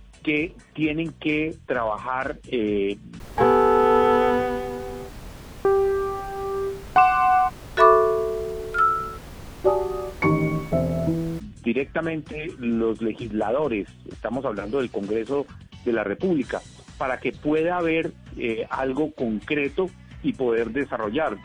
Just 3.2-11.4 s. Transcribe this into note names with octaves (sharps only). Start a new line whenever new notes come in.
B3 G4 A4 G#5
G4
F#5 C6 D6 E7
F#4 A4 E5 B5 C#6 D6
E6 F6
F#4 G4 D5 G#5 A5 D#6
A1 D#3 G4 C#6 C#7
E1 C4 E5
E3